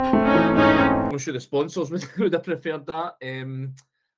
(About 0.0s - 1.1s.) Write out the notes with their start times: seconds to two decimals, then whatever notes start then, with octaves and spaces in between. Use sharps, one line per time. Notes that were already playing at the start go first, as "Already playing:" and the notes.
Already playing: C4
0.13 A3
0.24 C#4 D#4
0.35 E3
0.56 G#2 C#4 D#4
0.78 C4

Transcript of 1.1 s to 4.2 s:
I'm sure the sponsors would, would have preferred that. Um,